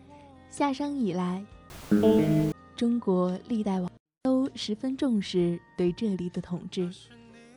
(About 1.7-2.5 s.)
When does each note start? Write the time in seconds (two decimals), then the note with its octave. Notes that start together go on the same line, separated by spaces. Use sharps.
1.91 G#2
2.03 A3
2.18 D#3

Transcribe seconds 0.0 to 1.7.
夏商以来，